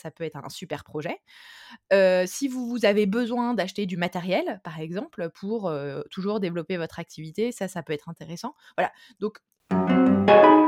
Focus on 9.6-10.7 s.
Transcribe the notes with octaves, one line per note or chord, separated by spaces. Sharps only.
F#2
F#3 C4
G2
F#4 G#4 A4 C#5 D#5 G#5
D#4 B5